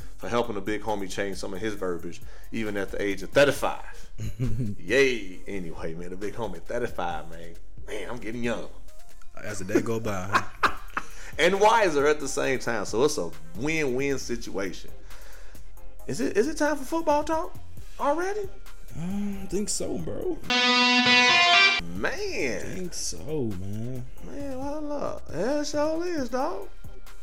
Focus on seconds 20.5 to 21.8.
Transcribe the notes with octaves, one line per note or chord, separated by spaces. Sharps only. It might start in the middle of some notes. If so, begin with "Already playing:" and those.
Already playing: B3
B3
F4
G4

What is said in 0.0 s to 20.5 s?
for helping the big homie change some of his verbiage, even at the age of 35. Yay. Anyway, man, the big homie, 35, man. Man, I'm getting young. As the day go by, And wiser at the same time. So it's a win-win situation. Is it is it time for football talk already? I think so, bro.